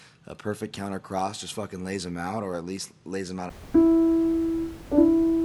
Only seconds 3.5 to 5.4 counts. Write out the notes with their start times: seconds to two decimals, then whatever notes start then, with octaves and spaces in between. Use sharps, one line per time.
3.74 E4
4.92 D4
4.97 E4